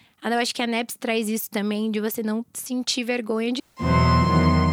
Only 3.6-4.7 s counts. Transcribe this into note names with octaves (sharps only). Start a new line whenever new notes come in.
E2 B2 F#3 C4 C6
E2 D#3 F#3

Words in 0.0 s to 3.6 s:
ah, Eu acho que a NEPS traz isso também, de você não sentir vergonha de